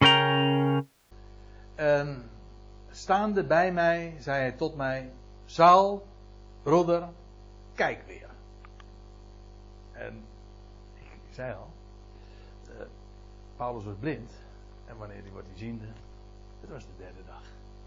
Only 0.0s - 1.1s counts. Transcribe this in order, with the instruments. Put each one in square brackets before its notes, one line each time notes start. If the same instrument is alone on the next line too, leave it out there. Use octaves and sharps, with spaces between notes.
[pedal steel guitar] C#3 C#4 A#4 G5 A#5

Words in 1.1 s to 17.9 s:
En staande bij mij zei hij tot mij: Saul, broeder, kijk weer. En ik, zei al, uh, Paulus was blind. En wanneer hij wordt hij ziende? Het was de derde dag.